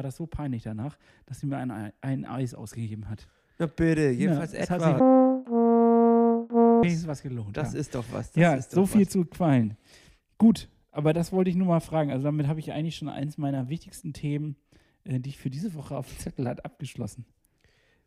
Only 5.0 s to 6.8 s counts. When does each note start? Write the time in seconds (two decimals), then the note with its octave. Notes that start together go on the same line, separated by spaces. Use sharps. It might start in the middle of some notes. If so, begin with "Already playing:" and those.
Already playing: C4
5.49 A#3
6.52 A#3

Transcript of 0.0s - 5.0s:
das so peinlich danach, dass sie mir ein, Ei- ein Eis ausgegeben hat. Na bitte, jedenfalls ja, es hat sich etwas.